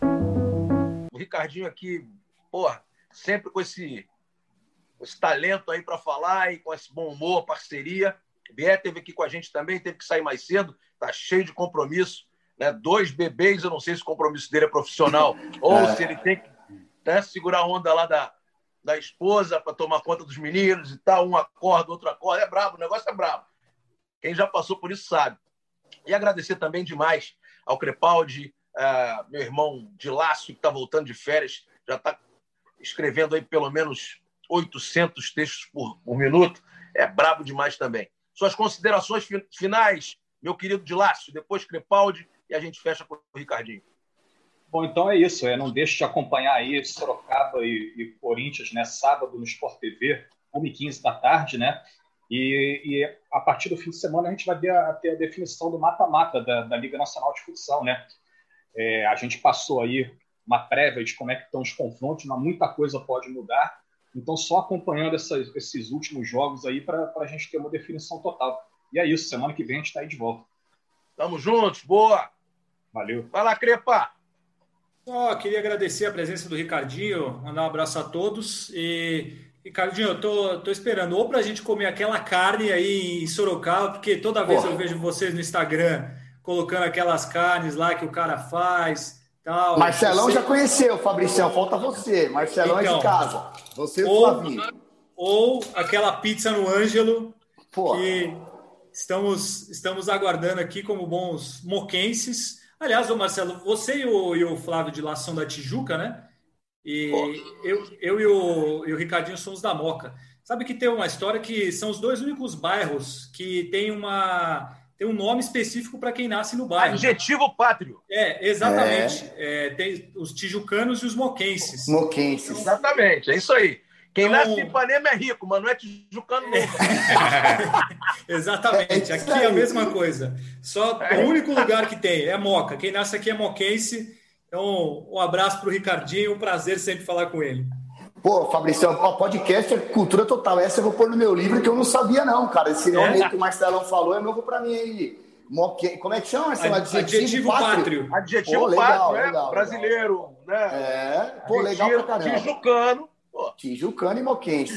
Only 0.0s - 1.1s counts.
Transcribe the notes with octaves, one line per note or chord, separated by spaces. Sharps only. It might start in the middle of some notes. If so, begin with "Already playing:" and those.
E3 C#4
G2
G2 B3
E3
E3 C#4